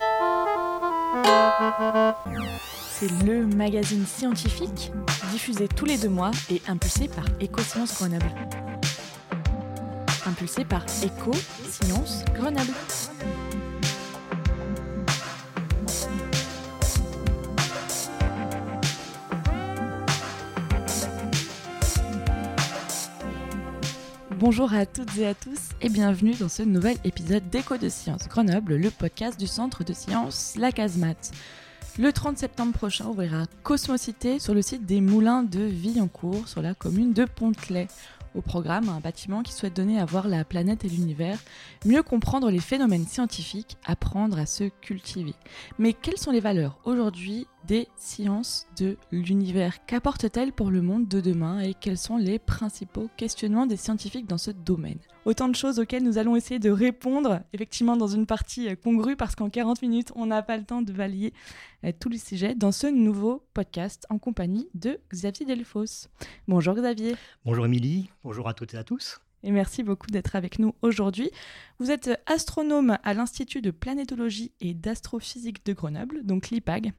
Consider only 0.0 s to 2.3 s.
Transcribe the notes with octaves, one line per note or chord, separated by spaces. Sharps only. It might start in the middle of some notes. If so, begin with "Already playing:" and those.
Already playing: A4 E5 A5
F4
G#4
F4
F4
E4
B3
A3 G#4 C5 E5
A3
A3
A3